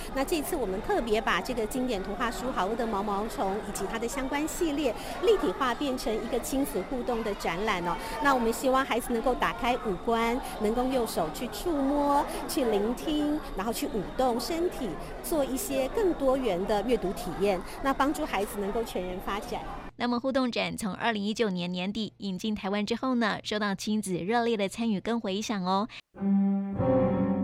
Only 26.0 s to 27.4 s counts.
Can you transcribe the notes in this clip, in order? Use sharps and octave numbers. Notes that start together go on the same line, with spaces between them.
G3
F#1 B2 F#3 G3 C4 C#4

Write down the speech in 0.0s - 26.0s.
那这次我们特别把这个经典图画书《好饿的毛毛虫》以及它的相关系列立体化，变成一个亲子互动的展览哦。那我们希望孩子能够打开五官，能够用手去触摸、去聆听，然后去舞动身体，做一些更多元的阅读体验，那帮助孩子能够全人发展。那么互动展从二零一九年年底引进台湾之后呢，受到亲子热烈的参与跟回响哦。